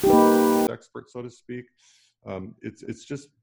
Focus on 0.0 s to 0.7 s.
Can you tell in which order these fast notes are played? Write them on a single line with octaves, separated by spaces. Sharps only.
G4 D#4 B4 A#3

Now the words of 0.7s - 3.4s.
expert, so to speak. Um, it's it's just